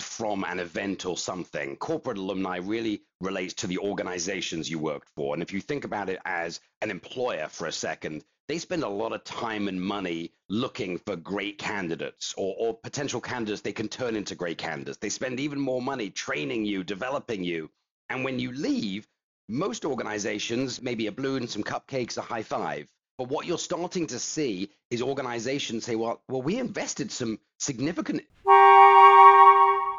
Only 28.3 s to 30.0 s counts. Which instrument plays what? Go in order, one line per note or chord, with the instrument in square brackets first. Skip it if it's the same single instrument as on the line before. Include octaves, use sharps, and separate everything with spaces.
[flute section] G4 A#5 C#6